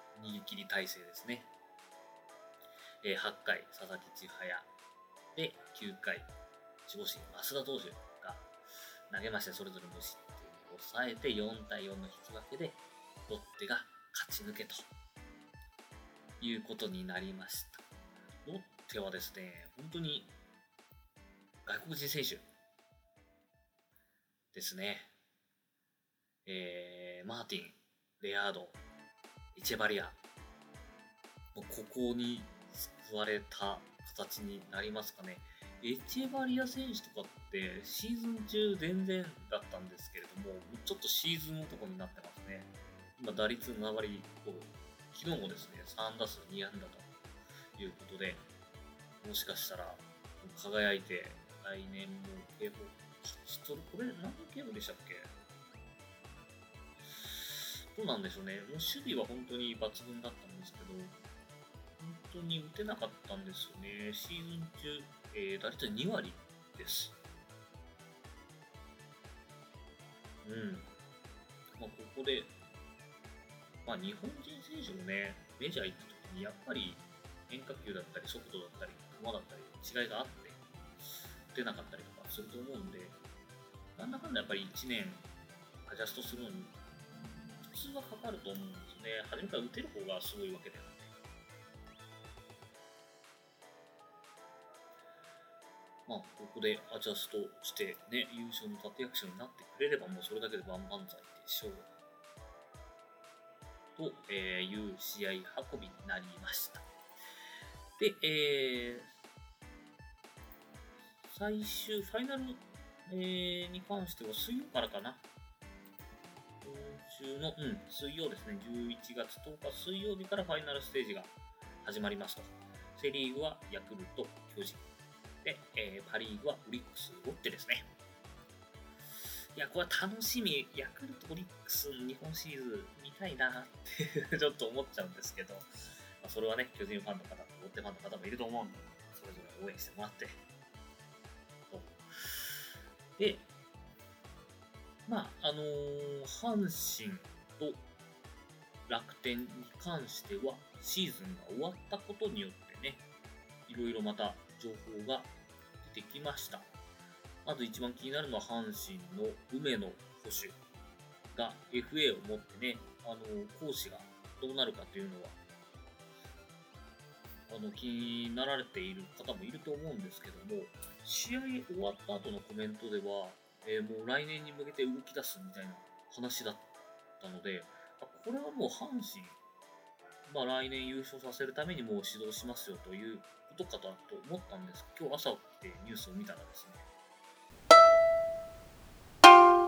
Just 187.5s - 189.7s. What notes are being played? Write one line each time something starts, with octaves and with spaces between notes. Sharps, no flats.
E5
F4 G4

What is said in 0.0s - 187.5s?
逃げ切り体制ですね。えー8回、佐々木千早。で、9回、守護神、増田投手が 投げまして、それぞれ無失点抑えて4対4の引き分けで、ロッテが勝ち抜けということになりました。ロッテはですね、本当に外国人選手ですね。えー、マーティン、レアード、イチェバリア、ここに救われた形になりますかね。エチェバリア選手とかってシーズン中全然だったんですけれども、ちょっとシーズン男になってますね。今打率7割5分。昨日もですね、3打数2安打 ということで、もしかしたら輝いて来年も警報勝ち取る。これ何の警報でしたっけ？どうなんでしょうね。もう守備は本当に抜群だったんですけど、本当に打てなかったんですよね。シーズン中、えー、打率2割 です。うん。まあ、ここで、まあ、日本人選手もね、メジャー行った時に、やっぱり変化球だったり、速度だったり、球だったり、違いがあって、打てなかったりとかすると思うんで、なんだかんだやっぱり1年 アジャストするのに、普通はかかると思うんですね。初めから打てる方がすごいわけであまあ、ここでアジャストしてね、優勝の立役者になってくれれば、もうそれだけで万々歳でしょう。と、えーいう試合運びになりました。で、えー、最終、ファイナル、えーに関しては水曜からかな。今 週の、うん、水曜ですね、11月10日水曜日からファイナルステージが 始まりますと。セ・リーグはヤクルト、巨人。で、えー、パ・リーグはオリックス、ロッテですね。いや、これは楽しみ。ヤクルト、オリックス、日本シリーズ見たいなって ちょっと思っちゃうんですけど、まあ、それはね、巨人ファンの方とロッテファンの方もいると思うんで、それぞれ応援してもらって。で、まあ、あのー、阪神と楽天に関しては、シーズンが終わったことによってね、いろいろまた情報が出てきました。まず一番気になるのは阪神の梅野捕手 が FA を持ってね、あの、講師がどうなるかというのは、あの、気になられている方もいると思うんですけども、試合終わった後のコメントでは、えー、もう来年に向けて動き出すみたいな話だったので、これはもう阪神、まあ来年優勝させるためにもう指導しますよということかと思ったんです今日朝起きてニュースを見たらですね、